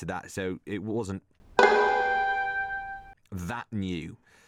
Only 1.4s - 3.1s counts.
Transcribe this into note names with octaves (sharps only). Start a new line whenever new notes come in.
G#4 B4 G5